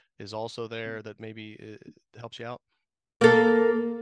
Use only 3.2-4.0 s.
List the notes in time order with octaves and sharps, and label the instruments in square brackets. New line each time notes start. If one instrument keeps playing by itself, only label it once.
[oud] A#3 A4